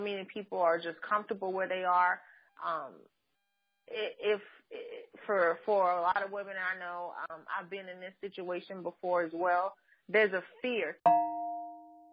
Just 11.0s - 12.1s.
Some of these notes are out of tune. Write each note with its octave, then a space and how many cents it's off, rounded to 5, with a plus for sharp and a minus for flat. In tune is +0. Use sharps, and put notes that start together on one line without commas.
D#4 +10 F5 +0 A#5 +0